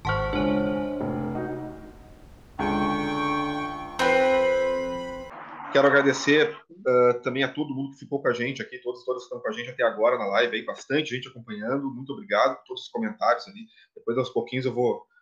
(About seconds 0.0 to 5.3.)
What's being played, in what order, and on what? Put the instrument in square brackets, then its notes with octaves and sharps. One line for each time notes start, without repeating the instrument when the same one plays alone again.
[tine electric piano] G#1 C#6 [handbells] C5 F#5 A5 [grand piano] C6 F6
[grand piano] C#2 G#3 [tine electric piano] D4 [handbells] C5 C#5
[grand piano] F1
D#4 F#4
[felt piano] C#2 [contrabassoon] D3 [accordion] G5 C#6
[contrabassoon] F2 [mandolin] C4 B4 [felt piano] G5 G6 [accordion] B5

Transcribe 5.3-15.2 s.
Quero agradecer uh, também a todo mundo que ficou com a gente aqui, todos todos que estão com a gente até agora na live, aí, bastante gente acompanhando. Muito obrigado por todos os comentários ali. Depois, aos pouquinhos, eu vou,